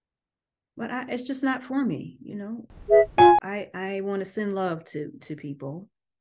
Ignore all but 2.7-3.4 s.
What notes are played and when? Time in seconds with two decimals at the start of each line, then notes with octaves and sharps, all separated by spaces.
2.89 G#4 B4 E5
3.18 F4 G#5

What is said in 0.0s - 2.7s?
But I, it's just not for me you know?